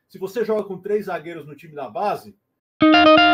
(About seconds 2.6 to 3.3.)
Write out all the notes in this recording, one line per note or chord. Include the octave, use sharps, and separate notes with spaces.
D#4
F5
D#5
F5